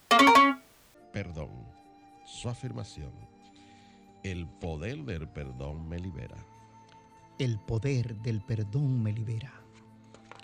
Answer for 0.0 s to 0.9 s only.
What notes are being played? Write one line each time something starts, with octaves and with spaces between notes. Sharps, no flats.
A#3
C#4
A#4
C#4